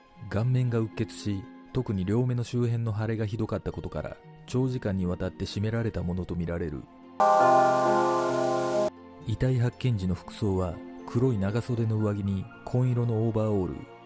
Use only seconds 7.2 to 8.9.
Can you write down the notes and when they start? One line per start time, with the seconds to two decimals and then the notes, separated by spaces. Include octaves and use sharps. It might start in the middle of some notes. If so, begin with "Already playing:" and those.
Already playing: F3 G#3 G4
7.40 C3 F4
7.85 F3 G#3
8.29 C3
8.73 G#3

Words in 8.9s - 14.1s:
遺体発見時の服装は黒い長袖の上着に紺色のオーバーオール。